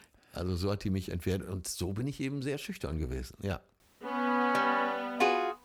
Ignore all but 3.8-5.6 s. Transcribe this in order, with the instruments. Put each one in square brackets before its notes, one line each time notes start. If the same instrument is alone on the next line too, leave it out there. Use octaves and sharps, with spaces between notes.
[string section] B3 [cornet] C#4
[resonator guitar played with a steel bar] G3
F4 F#4 G#4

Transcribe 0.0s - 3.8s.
Also so hat die mich entwertet und so bin ich eben sehr schüchtern gewesen, ja.